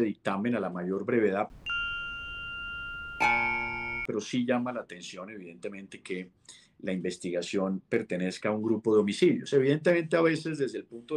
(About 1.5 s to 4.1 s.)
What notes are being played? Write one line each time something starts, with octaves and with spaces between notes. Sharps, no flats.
F6 F7
A#2 G#5 A5 F6 C#7 D7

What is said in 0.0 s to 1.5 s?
dictamen a la mayor brevedad,